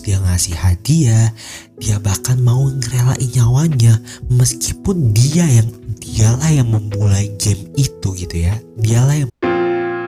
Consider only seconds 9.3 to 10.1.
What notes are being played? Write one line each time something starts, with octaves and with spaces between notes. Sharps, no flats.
A#2 F3 C4 F4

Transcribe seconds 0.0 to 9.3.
dia ngasih hadiah dia bahkan mau ngerelain nyawanya meskipun dia yang dialah yang memulai game itu gitu ya. Dialah yang